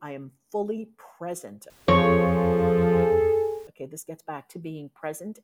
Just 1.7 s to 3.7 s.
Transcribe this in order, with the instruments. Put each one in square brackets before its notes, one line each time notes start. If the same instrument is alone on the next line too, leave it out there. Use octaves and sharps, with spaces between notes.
[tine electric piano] F2 [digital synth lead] F3 [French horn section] G#4 A4 [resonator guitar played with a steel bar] C#5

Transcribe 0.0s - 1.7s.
I am fully present.